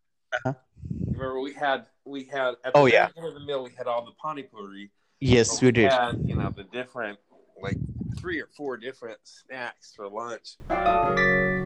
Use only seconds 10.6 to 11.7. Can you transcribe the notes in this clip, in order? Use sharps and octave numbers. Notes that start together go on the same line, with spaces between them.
F#3 E4 F4 D5 F5 G5
A4 F5 A5 D#6
C#3 F#3 G#4 A#4
D6 A6 B6